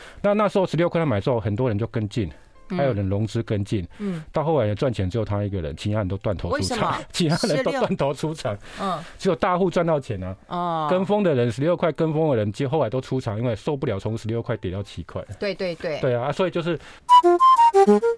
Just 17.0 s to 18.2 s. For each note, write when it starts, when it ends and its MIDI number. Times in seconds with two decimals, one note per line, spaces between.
17.10 17.18 83
17.24 17.36 65
17.40 17.54 84
17.57 17.68 82
17.74 17.83 67
17.87 17.97 56
18.02 18.10 70